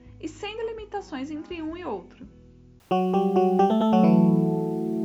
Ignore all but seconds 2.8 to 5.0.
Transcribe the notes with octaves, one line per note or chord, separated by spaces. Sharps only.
F#3 F#4
G3 G4
F#3 F#4
G3 G4
A3 A4
A3 A4
F#3 F#4
E3 E4